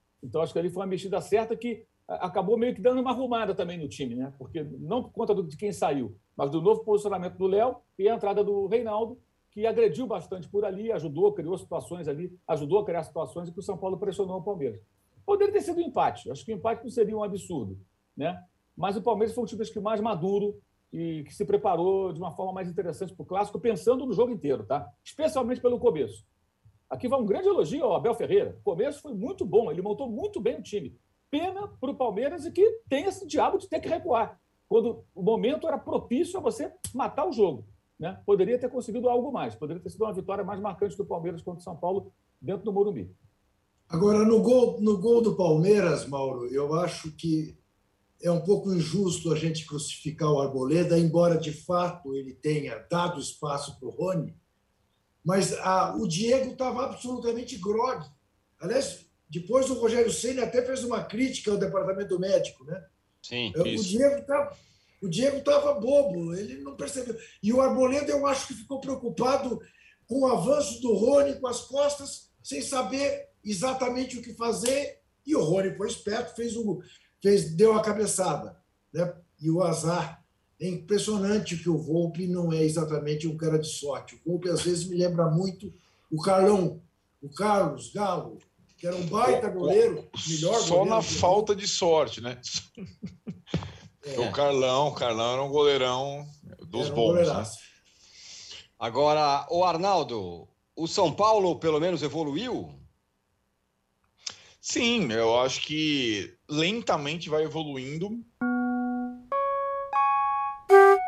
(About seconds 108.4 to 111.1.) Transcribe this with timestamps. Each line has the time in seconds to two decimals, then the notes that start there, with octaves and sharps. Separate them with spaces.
108.41 B3
109.32 C#5 C#6
109.93 G#5 C#6
110.70 G4 F#5